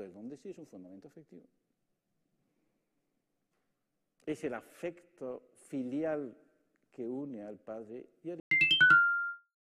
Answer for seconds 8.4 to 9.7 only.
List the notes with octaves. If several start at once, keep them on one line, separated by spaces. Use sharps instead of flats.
C7
E7
G7
F#6
F6